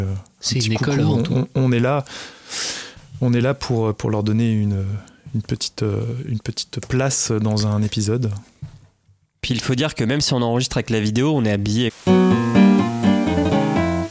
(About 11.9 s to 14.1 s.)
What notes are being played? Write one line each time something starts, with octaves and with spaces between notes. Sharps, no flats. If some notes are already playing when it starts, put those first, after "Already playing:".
F#3 B3
A#2
G3 A#3 D4
A#2 F4
G3 A#3 D4 E4
F2 D#4
D4
D#4
C3 D#3 G#3 C#4
F2 E4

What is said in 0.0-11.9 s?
euh, un C'est petit une école coucou. avant on, tout. on- on est là, on est là pour pour leur donner une une petite euh, une petite place dans un épisode. Puis il faut dire que même si on enregistre avec la vidéo, on est habillé,